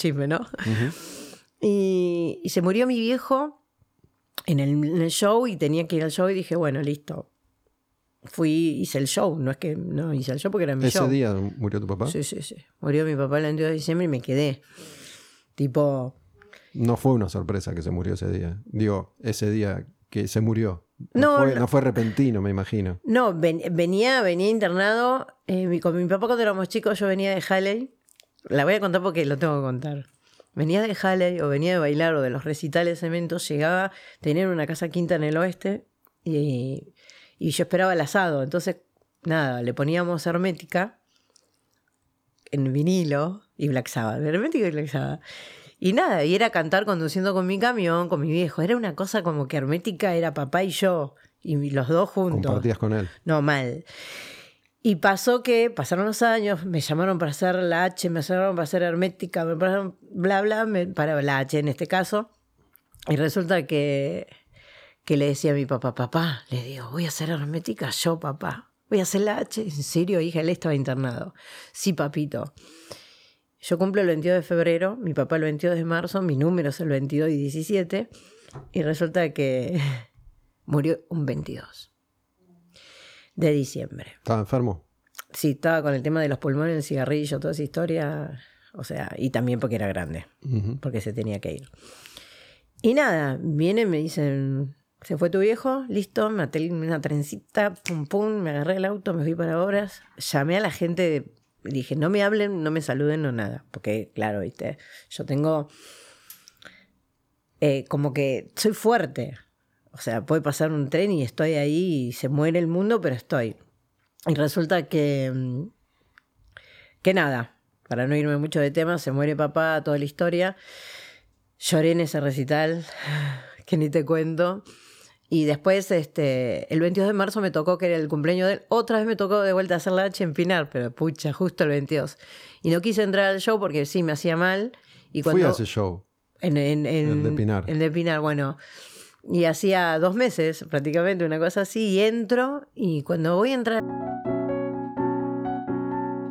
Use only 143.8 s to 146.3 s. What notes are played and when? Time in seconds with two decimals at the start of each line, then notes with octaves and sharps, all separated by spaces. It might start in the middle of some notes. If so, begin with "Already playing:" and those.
Already playing: B2 F#3 C#4
143.89 G#5
144.01 E5
144.07 F#5
144.25 B2 F#3 C#4 E5
144.49 C#5
144.73 G#5
144.97 B2 F#3 C#4 A5
145.20 G#5
145.45 F#5
145.67 B2 F#3 C#4
145.91 A5